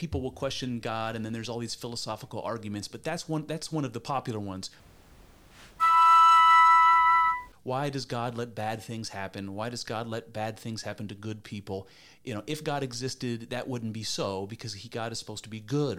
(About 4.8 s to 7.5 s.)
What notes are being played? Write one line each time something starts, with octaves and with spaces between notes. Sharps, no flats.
B5 E6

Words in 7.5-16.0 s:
Why does God let bad things happen? Why does God let bad things happen to good people? You know, if God existed, that wouldn't be so because he God is supposed to be good,